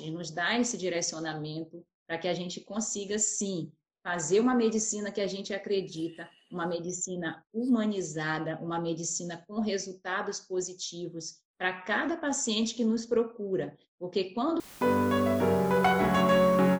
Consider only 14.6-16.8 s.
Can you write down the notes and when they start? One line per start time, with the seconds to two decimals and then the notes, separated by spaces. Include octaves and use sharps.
14.81 G2 D3 G3 B3 B4
15.11 C#5
15.26 E5
15.40 F#2 C#3 G3 C#4 A#4
15.71 B4
15.84 F#5
15.99 D2 C#3 F#3 E5
16.14 C#5
16.29 C#5
16.59 C#3 F#3 C#4